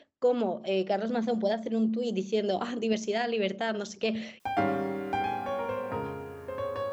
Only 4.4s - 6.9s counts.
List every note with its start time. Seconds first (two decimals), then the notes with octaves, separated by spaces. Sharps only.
4.45 G5
4.57 G#2 D#3 G3 C#4 F5
5.13 G5
5.24 G#5
5.46 C#5
5.59 A#4
5.69 C5
5.91 F2 C#3 G#3 A#4
6.48 C5
6.58 C#5
6.76 C#5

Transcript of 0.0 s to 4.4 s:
cómo eh, Carlos Mazón puede hacer un tuit diciendo, ah, diversidad, libertad, no sé qué,